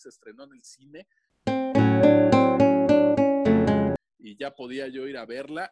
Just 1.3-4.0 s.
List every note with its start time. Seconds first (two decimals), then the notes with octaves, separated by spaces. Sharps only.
1.47 C4
1.75 A2 F#3 C#4
2.03 D4
2.32 C4
2.60 C#4
2.89 D4
3.17 C#4
3.45 F2 C#3 F#3 A3
3.67 G#3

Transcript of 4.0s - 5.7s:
y ya podía yo ir a verla.